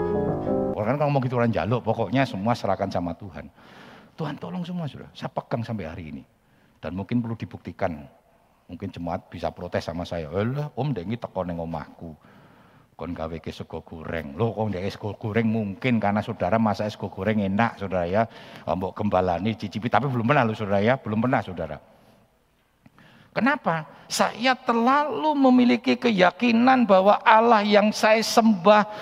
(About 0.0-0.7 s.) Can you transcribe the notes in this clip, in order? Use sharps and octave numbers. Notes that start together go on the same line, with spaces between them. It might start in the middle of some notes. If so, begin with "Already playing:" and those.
Already playing: F2 G#4 G#5
D3 G#3
G#1
G3 C4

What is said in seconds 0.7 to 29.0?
orang kan ngomong gitu orang jaluk, pokoknya semua serahkan sama Tuhan. Tuhan tolong semua sudah, saya pegang sampai hari ini. Dan mungkin perlu dibuktikan, mungkin jemaat bisa protes sama saya, Allah om dengi teko neng omahku kon gawe ke sego goreng. Loh kok ndek sego goreng mungkin karena saudara masa sego goreng enak saudara ya. Mbok gembalani cicipi tapi belum pernah loh saudara ya, belum pernah saudara. Kenapa? Saya terlalu memiliki keyakinan bahwa Allah yang saya sembah